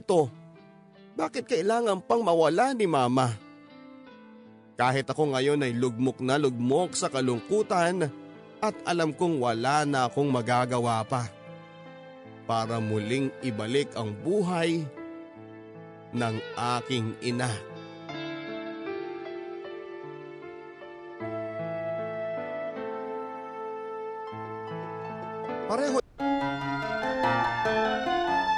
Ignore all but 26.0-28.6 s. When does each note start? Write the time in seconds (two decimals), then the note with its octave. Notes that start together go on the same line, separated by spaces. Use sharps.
26.20 C#4 F5
26.41 C#3
26.61 C#3
26.82 A3
27.02 C4 A5
27.23 A#2
27.44 A#2
27.65 A3
27.85 C4 F#5
28.06 F4
28.27 F#2 A5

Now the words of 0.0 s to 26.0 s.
ito? Bakit kailangan pang mawala ni mama? Kahit ako ngayon ay lugmok na lugmok sa kalungkutan at alam kong wala na akong magagawa pa para muling ibalik ang buhay ng aking ina. Pareho